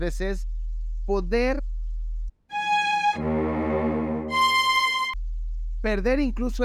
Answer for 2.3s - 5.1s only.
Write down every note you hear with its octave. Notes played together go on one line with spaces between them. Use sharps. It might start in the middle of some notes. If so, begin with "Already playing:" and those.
G#5
D#2
C6